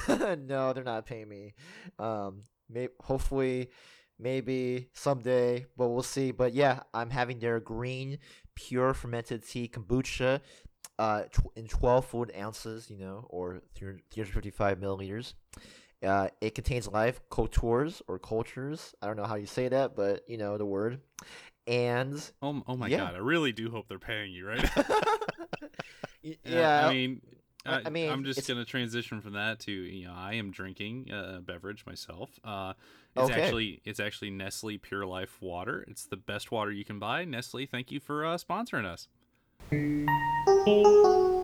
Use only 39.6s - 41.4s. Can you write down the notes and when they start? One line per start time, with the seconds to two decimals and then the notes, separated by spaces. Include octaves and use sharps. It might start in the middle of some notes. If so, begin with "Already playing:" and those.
39.72 D3
40.08 A#5
40.47 G4
40.66 G#3
40.84 G#4
41.04 F#4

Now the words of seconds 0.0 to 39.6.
no, they're not paying me. Um, may- hopefully, maybe someday, but we'll see. But yeah, I'm having their green, pure fermented tea kombucha, uh, tw- in 12 fluid ounces, you know, or 355 milliliters. Uh, it contains live cultures or cultures. I don't know how you say that, but you know the word. And Oh, oh my Yeah. god, I really do hope they're paying you, right? yeah, I mean, I- I, mean, I'm just gonna transition from that to you know I am drinking a beverage myself. Uh, it's Okay. actually it's actually Nestle Pure Life water. It's the best water you can buy. Nestle, thank you for uh, sponsoring us.